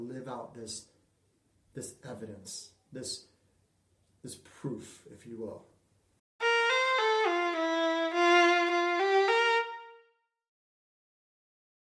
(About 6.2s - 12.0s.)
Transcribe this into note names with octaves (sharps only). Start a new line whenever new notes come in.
A#4
C5
A4
F4
E4
F4
F4
G4
A#4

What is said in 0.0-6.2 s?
live out this, this evidence, this, this proof, if you will,